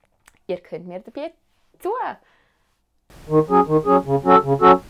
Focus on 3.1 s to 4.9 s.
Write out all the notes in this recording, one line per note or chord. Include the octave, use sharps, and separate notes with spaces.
D#3
F#3 C#4 G#4
D#3
F#3 C#4 G#4
C#3
F#3 C#4 F#4 A4
C#3
F#3 C#4 F#4 A4